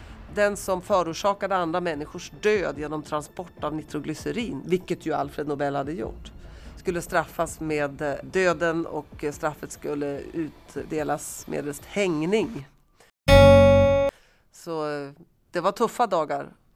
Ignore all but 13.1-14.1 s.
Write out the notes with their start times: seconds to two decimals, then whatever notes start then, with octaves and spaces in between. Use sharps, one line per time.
13.28 F#1 C#4